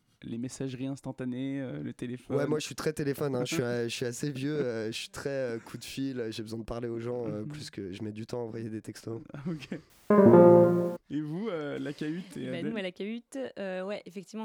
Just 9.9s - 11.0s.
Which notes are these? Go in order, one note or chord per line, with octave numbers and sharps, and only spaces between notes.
G#3
G3
A#2
F3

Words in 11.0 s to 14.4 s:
Et vous, euh, la cahute et Bah, Adèle nous, à la cahute, euh, ouais, effectivement,